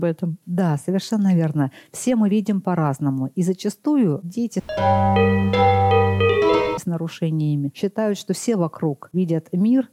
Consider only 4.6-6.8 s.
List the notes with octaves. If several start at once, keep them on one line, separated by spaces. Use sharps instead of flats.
D#5
G2 G3 C#5
A#4
G2 G3 B4
A#4
A#4
G#4
E4
B4
D#4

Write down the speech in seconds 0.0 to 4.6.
этом. Да, совершенно верно. Все мы видим по-разному. И зачастую дети